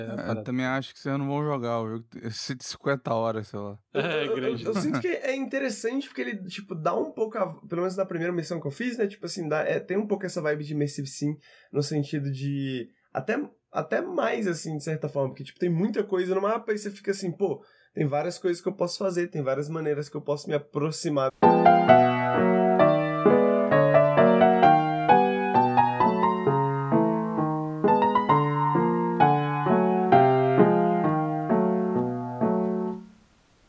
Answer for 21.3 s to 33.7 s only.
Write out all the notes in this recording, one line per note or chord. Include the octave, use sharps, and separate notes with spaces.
F3 G#3 B3 G5 A5
F5 G5
B2 E5 F#5
F#3 A#3
D#3 D5 E5
G#3 B3
D3 C#5 D#5
D5 E5
F#3 A#3 D5 E5
E5 F#5
D#3 F5 G5
G3 B3 F#5 G#5
B2 G5 A5
G#5 A#5
F#3 A3 A5 B5
A#5 C6
C#3
E3 A3
D#3
G#3 B3 A5
A#5
B5
D3 A#5 C6
F3 A#3
D3 F#5 G#5
F#3 A3
C3 F5 G5
F3 G#3
D#3
F#3 A3
B2
F#3 A3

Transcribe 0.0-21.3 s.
É, parada. também acho que vocês não vão jogar. O jogo tem 50 horas, sei lá. É, eu, eu- grande. Eu, eu sinto que é interessante porque ele, tipo, dá um pouco, a- pelo menos na primeira missão que eu fiz, né? Tipo assim, dá, é, tem um pouco essa vibe de Immersive Sim, no sentido de. Até, até mais, assim, de certa forma, porque, tipo, tem muita coisa no mapa e você fica assim, pô, tem várias coisas que eu posso fazer, tem várias maneiras que eu posso me aproximar